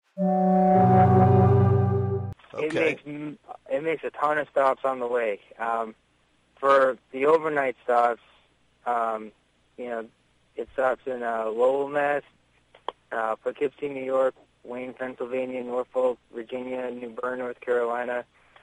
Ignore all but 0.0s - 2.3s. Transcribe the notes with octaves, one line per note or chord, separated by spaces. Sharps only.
F#3 D5
G2 B2 G4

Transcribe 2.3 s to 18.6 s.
it makes it makes a ton of stops on the way. Um, for the overnight stops, um, you know, it stops in uh, Lowell, Mass, uh, Poughkeepsie, New York, Wayne, Pennsylvania, Norfolk, Virginia, New Bern, North Carolina,